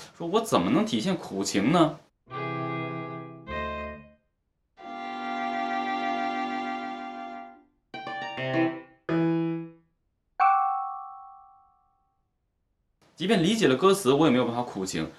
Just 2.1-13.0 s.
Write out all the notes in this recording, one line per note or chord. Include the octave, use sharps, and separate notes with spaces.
C3 E3 G4 G#4
D2 C5 D#5
B3 D4 F4 G4 F5
G5
D5
A#5
C3
E3
E3
F#5 G5 C#6 D6 E6